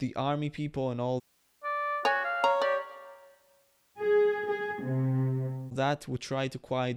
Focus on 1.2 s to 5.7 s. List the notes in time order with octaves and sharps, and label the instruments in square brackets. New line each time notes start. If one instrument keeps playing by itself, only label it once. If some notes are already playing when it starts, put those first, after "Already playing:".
[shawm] D5
[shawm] F#4 [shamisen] C#5 G#5
[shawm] F5
[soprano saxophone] C#5 [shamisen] A#5
[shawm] G4 [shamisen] D5
[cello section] G#4
G#4
C3